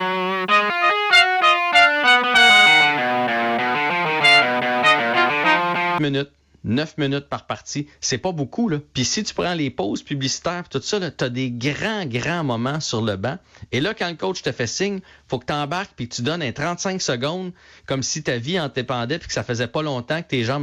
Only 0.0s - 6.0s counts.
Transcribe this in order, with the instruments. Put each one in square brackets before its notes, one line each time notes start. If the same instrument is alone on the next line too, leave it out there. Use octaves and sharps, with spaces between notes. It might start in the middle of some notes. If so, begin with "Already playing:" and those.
Already playing: [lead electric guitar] F#3
[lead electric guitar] G#3 [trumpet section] D#5
[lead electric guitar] F4
[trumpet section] D#5
[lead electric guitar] G#4
[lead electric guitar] F#4 [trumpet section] F5
[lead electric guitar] F4 [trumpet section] D#5
[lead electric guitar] D4 [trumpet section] F5
[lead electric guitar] B3 [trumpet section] F#5
[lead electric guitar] B3
[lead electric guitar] A#3 [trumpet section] F#5
[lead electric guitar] G#3
D#3
D3
B2
A#2
B2
D3
F3
D#3
[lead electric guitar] D3 [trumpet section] F5
[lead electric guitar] B2
B2
[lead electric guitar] D3 [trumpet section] D#5
[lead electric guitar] A#2
[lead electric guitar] B2 [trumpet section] F4
[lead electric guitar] D3
[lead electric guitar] F3 [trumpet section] D#4
[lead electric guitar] F3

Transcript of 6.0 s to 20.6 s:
minutes, 9 minutes par partie, c'est pas beaucoup. Là. Puis si tu prends les pauses publicitaires tout ça, tu as des grands, grands moments sur le banc. Et là, quand le coach te fait signe, faut que tu embarques puis tu donnes un 35 secondes comme si ta vie en dépendait puis que ça faisait pas longtemps que tes jambes